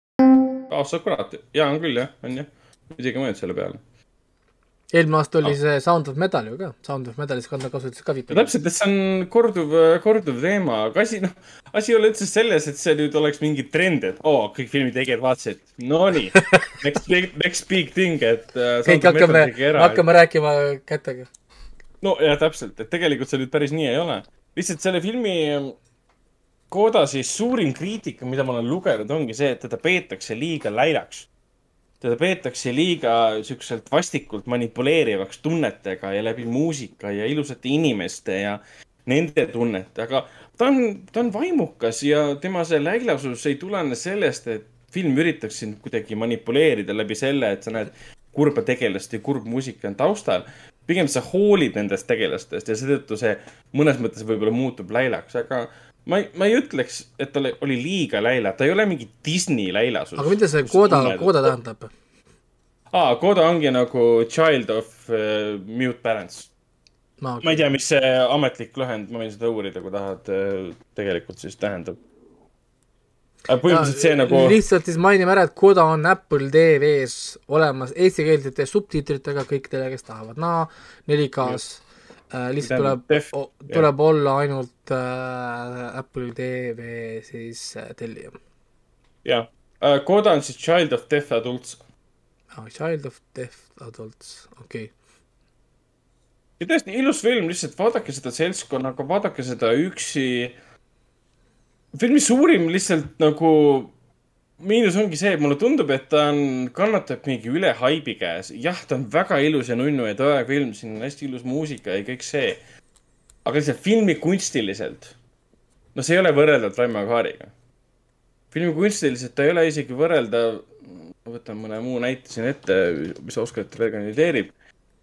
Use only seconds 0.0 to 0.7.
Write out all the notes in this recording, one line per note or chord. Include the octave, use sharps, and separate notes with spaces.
C4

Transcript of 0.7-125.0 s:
sa kurat, ja on küll jah, on jah. isegi mõelnud selle peale. Eelmine aasta oli see Sound of Metal ju ka, Sound of Metalis kasutatakse ka viipekeelt. täpselt, et see on korduv, korduv teema, aga asi, noh, asi ei ole üldse selles, et see nüüd oleks mingi trend, et oo oh,, kõik filmitegijad vaatasid, nonii, next big, next big thing, et äh,. kõik hakkame, hakkame rääkima kätega. no ja täpselt, et tegelikult see nüüd päris nii ei ole. lihtsalt selle filmi Koda siis suurim kriitika, mida ma olen lugenud, ongi see, et teda peetakse liiga läilaks. Teda peetakse liiga siukselt vastikult manipuleerivaks tunnetega ja läbi muusika ja ilusate inimeste ja nende tunnete, aga ta on, ta on vaimukas ja tema see läilasus ei tulene sellest, et film üritaks sind kuidagi manipuleerida läbi selle, et sa näed kurba tegelast ja kurb muusika on taustal. pigem sa hoolid nendest tegelastest ja seetõttu see mõnes mõttes võib-olla muutub läilaks, aga ma ei, ma ei ütleks, et tal oli liiga läila, ta ei ole mingi Disney läilasus. aga mida see kooda, kooda tähendab? aa, Koda ongi nagu Child of uh, Mute Parents. ma ma ei tea, mis see ametlik lühend, ma võin seda uurida, kui tahad, tegelikult siis tähendab. põhimõtteliselt see nagu, lihtsalt siis mainime ära, et Koda on Apple TV-s olemas eestikeelsete subtiitritega kõikidele, kes tahavad näha 4K-s. Lihtsalt Tähendab, tuleb tuleb olla ainult äh, Apple TV siis äh, tellija jah, Koda on siis Child of Deaf Adults. ah,. Child of Deaf Adults, okei okay.. ja tõesti ilus film, lihtsalt vaadake seda seltskonnaga, vaadake seda üksi. filmi suurim lihtsalt nagu miinus ongi see, et mulle tundub, et ta on, kannatab mingi üle haibi käes. jah, ta on väga ilus ja nunnu ja tore film, siin on hästi ilus muusika ja kõik see. aga lihtsalt filmi kunstiliselt, no see ei ole võrreldav Raimo Kaariga. filmi kunstiliselt ta ei ole isegi võrreldav, võtan mõne muu näite siin ette, mis Oscarite veel kandideerib